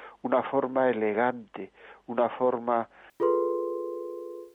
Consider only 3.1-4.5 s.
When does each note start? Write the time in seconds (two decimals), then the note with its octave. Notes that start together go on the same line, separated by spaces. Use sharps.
3.20 F4 G#4 A4 B4 C6